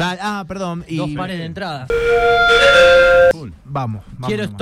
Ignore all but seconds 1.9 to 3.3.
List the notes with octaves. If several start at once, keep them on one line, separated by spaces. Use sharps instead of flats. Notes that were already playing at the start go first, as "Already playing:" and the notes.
Already playing: A#4
F5
A#4
C#5
C5